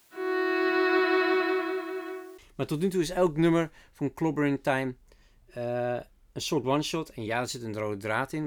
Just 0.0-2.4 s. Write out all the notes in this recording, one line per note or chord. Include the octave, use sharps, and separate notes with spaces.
E4 F#4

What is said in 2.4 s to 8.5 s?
Maar tot nu toe is elk nummer van Clobbering Time eh, een soort one-shot. En ja, er zit een rode draad in.